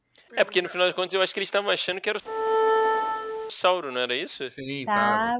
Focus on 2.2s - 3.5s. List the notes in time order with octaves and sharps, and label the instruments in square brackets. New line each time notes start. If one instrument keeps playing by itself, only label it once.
[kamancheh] A4